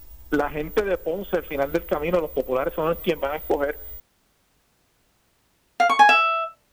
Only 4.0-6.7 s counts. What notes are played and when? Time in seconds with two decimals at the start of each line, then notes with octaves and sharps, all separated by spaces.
5.80 F5
5.89 C#6
5.99 G#5
6.09 E5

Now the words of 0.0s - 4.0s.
la gente de Ponce, al final del camino, los populares son quienes van a escoger